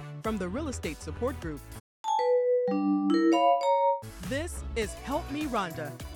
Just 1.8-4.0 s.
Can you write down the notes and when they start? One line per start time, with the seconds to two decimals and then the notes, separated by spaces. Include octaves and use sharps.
2.04 G#5 A5
2.19 B4
2.68 G3 D4
3.10 E4 A#4
3.32 C#5 F5 B5
3.61 C#5 A#5